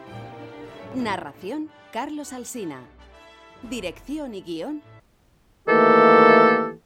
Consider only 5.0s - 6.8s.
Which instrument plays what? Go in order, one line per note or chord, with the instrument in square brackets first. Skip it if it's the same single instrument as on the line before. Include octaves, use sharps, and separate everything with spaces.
[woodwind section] D#3 E3 A3 A#3 G4 A4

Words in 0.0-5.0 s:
Narración Carlos Alsina. Dirección y guion